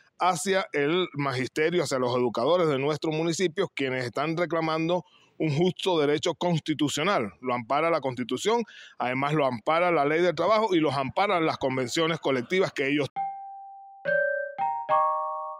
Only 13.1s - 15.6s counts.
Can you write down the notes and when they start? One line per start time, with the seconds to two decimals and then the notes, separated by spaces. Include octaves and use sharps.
13.16 G5
14.05 C#5 D5 G6
14.58 G5 A#5
14.89 D#5 G5 A#5 C#6 D6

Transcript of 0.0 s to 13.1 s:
hacia el magisterio, hacia los educadores de nuestros municipios, quienes están reclamando un justo derecho constitucional. Lo ampara la Constitución, además lo ampara la ley del trabajo y los amparan las convenciones colectivas que ellos